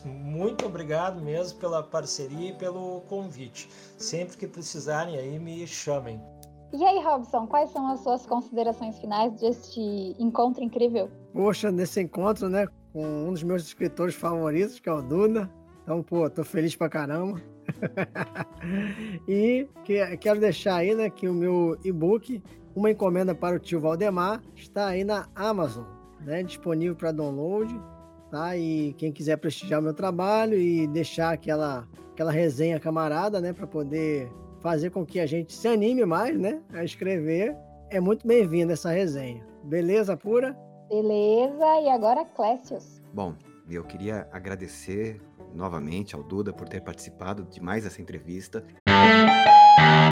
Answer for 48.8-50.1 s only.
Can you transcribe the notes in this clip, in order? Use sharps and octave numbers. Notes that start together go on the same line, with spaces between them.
G2
A3
G5
G#5
D#2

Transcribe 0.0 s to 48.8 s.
Muito obrigado mesmo pela parceria e pelo convite. Sempre que precisarem aí, me chamem. E aí, Robson, quais são as suas considerações finais deste encontro incrível? Poxa, nesse encontro, né, com um dos meus escritores favoritos, que é o Duda. Então, pô, tô feliz pra caramba. E que, quero deixar aí, né, que o meu e-book uma encomenda para o tio Valdemar está aí na Amazon, né? Disponível para download, tá? E quem quiser prestigiar o meu trabalho e deixar aquela, aquela resenha camarada, né? Para poder fazer com que a gente se anime mais, né? A escrever, é muito bem-vinda essa resenha. Beleza pura? Beleza, e agora Clécius. Bom, eu queria agradecer novamente ao Duda por ter participado de mais essa entrevista.